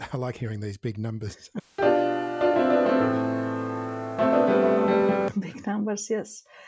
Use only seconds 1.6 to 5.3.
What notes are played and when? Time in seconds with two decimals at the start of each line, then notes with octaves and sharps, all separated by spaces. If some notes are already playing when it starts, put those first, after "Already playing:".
1.78 G4
1.82 B2 D4 F4
2.41 D4 F4
2.56 C4 E4
2.70 B3 D4
2.85 A3 C4
3.00 A2 E3
4.18 B2 A3 C4
4.33 B3 D4
4.47 G3 B3
4.63 A3
4.77 A3
4.88 G3
5.09 G3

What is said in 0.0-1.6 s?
I like hearing these big numbers.